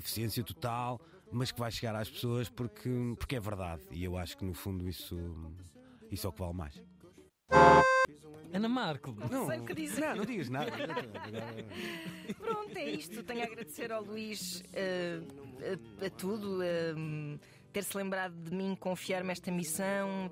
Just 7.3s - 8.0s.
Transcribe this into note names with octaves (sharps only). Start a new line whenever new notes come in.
D#2 C#3 F3 C5